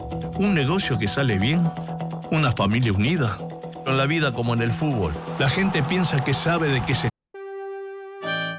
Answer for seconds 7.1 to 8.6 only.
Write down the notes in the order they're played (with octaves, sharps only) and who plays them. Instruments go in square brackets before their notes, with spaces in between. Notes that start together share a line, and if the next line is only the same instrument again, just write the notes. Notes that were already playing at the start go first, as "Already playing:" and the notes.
[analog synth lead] G4
[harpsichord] A1 D#4 [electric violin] D5 G5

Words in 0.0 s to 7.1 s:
¿Un negocio que sale bien? ¿Una familia unida? En la vida como en el fútbol, la gente piensa que sabe de qué se